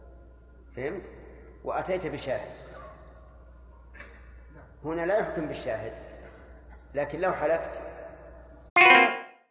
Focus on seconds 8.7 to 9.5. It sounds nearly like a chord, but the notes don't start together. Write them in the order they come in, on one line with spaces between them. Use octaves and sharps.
F4 F#4 B4 C4 A#3